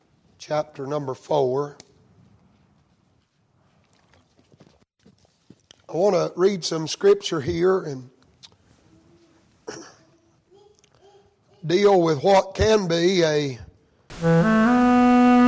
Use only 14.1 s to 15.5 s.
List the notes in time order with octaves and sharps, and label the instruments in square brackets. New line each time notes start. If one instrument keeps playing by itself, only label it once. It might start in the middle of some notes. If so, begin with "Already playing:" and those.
[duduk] E3
A3
B3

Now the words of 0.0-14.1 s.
chapter number 4. I want to read some scripture here and deal with what can be a